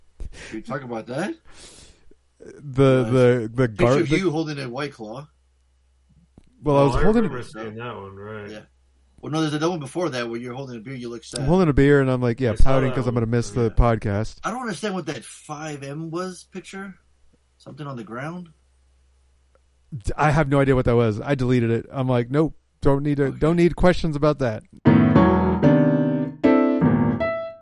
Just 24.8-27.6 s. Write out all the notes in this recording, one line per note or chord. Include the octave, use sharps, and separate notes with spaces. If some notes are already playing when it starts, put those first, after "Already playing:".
F#2 A2 D#3 B3 E4
E1 E3 F#3 C#6
C3 D#3 B3 D4
C4 D4 E4 A4
G#1 E2 A#2
E5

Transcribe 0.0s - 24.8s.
Can we talk about that? The the the Picture gar- of the- you holding a white claw. Well, I was Oh, holding remember seeing that one, right? Yeah. Well, no, there's another one before that where you're holding a beer. You look sad. I'm holding a beer and I'm like, yeah, I saw pouting because I'm going to miss the podcast. I don't understand what that five M was picture. Something on the ground. I have no idea what that was. I deleted it. I'm like, nope, don't need to, don't need questions about that.